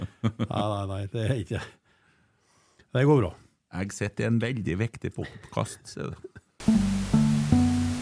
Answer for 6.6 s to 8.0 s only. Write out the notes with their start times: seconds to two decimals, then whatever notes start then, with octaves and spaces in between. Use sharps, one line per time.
6.68 A3
6.74 G1 G3
7.13 D3 A3
7.52 F#2 B3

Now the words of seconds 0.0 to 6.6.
nei, nei, det er ikke Det går bra. Jeg sitter i en veldig viktig podkast, sier du.